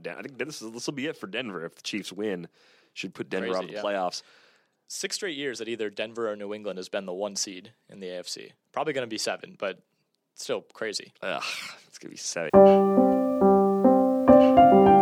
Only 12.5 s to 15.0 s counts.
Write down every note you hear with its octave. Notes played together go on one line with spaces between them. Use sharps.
G3 D5
C4
G3
C4
C4 D5
F5
G3
G5